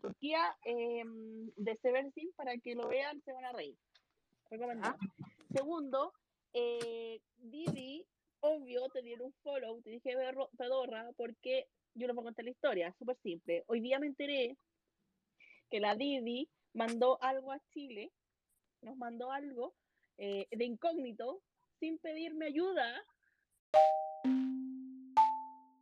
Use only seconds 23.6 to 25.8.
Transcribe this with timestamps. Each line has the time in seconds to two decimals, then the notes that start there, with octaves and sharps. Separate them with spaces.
23.74 D#5 G5
24.24 C4
25.17 A5